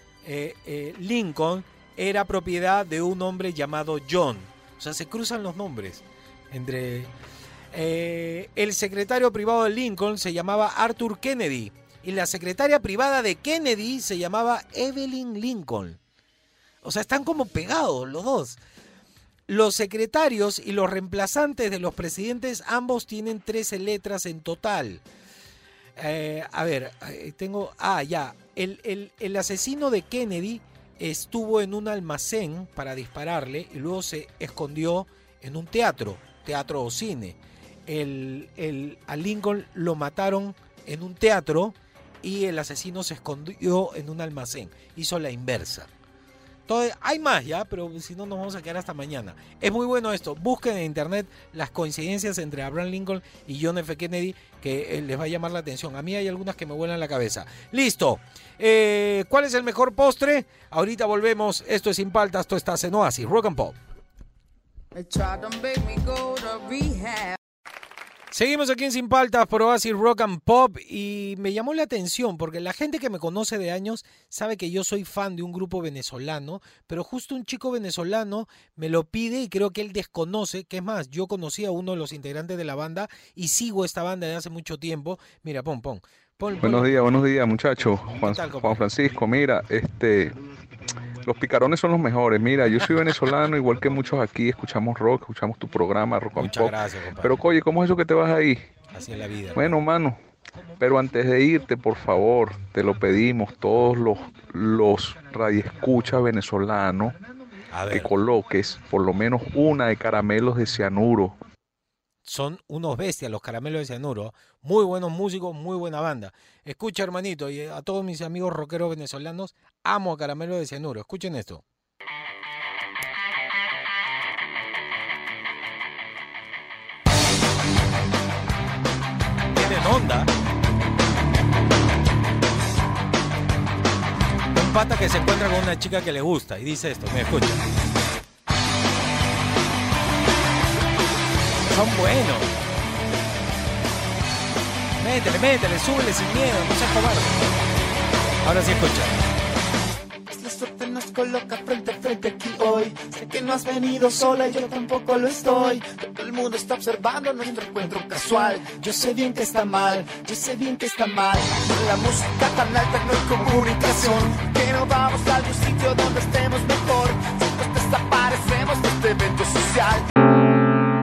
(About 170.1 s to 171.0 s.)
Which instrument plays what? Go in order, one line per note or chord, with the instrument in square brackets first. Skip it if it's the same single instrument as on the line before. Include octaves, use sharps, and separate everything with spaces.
[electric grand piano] C3 A3 C#4